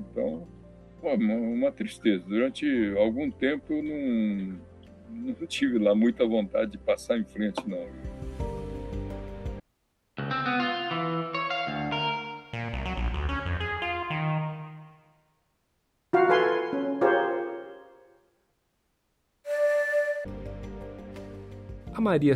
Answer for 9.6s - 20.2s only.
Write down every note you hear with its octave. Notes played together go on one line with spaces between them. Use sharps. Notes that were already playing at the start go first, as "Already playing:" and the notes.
C#2
C4
B3
F4
E3
C#5
F5
D2
A#4
A#2
C2
F#3
A#1
D2
C#4
F2
G#4
F4
D#3
F4 F#4 F5
A4 B4 F5 G#5 C6
C#4
F4 G4 G#4 A#4 C5 C#5
D5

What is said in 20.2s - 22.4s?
A Maria